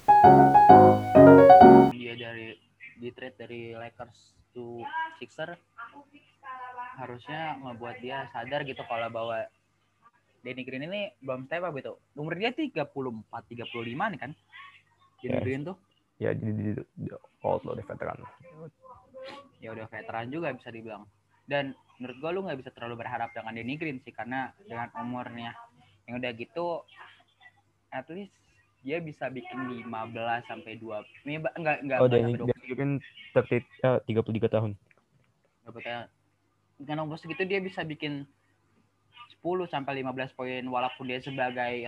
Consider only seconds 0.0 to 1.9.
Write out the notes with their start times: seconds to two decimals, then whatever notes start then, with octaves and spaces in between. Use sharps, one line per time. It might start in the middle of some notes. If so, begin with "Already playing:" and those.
0.08 G#5
0.24 C#2 C#3 F#3 C#4 F#5
0.39 F#5
0.54 G#5
0.69 G#1 G#2 F#3 F#5
1.15 F#2 C#3 F#3 D#5
1.27 A#4
1.38 C#5
1.49 F#5
1.61 C#2 C#3 F#3 A#3 F#5